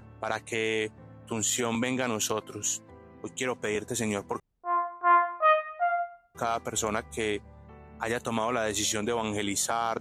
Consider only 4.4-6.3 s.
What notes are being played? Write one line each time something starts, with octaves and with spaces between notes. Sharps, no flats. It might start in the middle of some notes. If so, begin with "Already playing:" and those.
F4
F4
D#5
F5